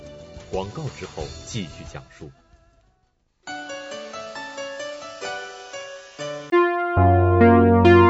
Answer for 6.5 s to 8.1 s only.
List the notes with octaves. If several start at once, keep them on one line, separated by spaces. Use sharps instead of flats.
F4
F#2
A#3
F4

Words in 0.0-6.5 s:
广告之后继续讲述。